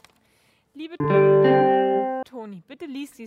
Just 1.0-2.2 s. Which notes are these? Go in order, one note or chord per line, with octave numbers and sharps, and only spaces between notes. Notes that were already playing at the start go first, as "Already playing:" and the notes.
Already playing: D3
G3
C4